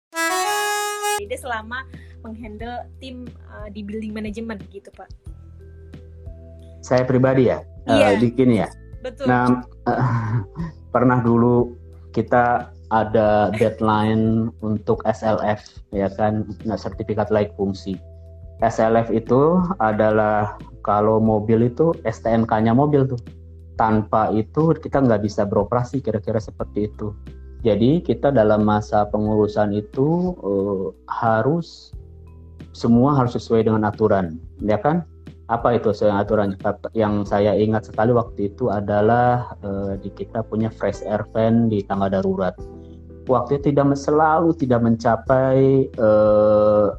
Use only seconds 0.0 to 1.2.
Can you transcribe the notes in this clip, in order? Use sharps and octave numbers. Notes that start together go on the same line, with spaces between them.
E4
F#4
G#4
G#4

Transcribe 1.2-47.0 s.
Dede selama menghandle tim uh, di building management gitu Pak. Saya pribadi ya, iya. uh, bikin ya. Betul. Nah, pernah dulu kita ada deadline untuk SLF ya kan nah, sertifikat layak fungsi. SLF itu adalah kalau mobil itu STNK-nya mobil tuh. Tanpa itu kita nggak bisa beroperasi kira-kira seperti itu. Jadi kita dalam masa pengurusan itu uh, harus semua harus sesuai dengan aturan, ya kan? Apa itu aturan yang saya ingat sekali waktu itu adalah uh, di kita punya fresh air fan di tangga darurat. Waktu itu tidak selalu tidak mencapai uh,